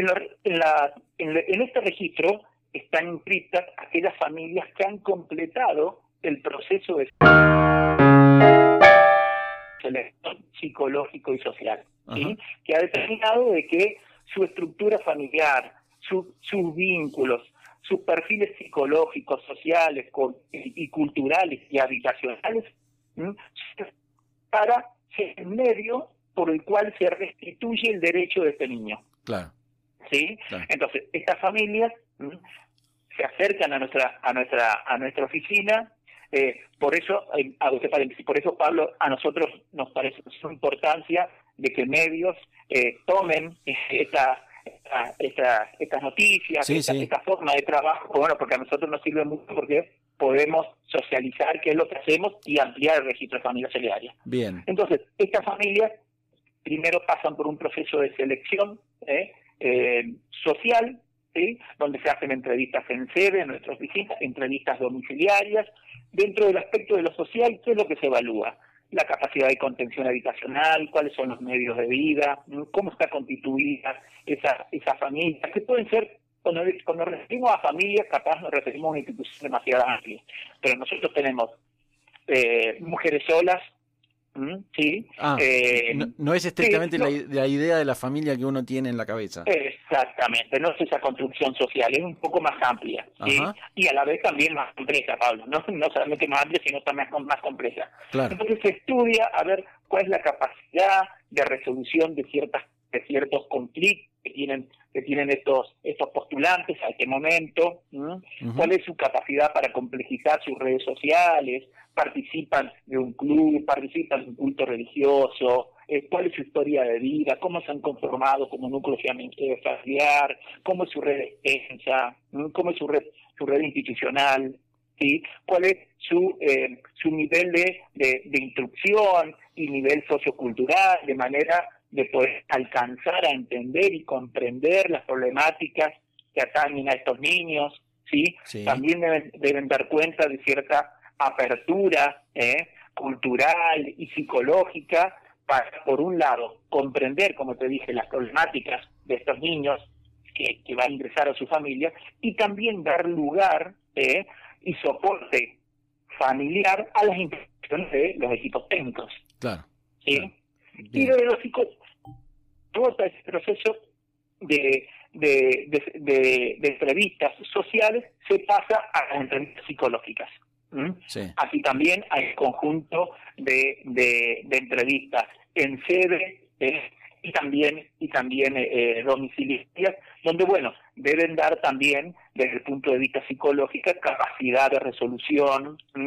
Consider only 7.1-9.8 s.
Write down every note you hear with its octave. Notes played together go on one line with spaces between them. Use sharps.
D#2 D#4 F6
C#3
E4 G#4 D#5 F5
D5 E5 G5 G#6 A6 C#7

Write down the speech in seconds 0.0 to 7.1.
en, la, en, este registro están inscritas aquellas familias que han completado el proceso de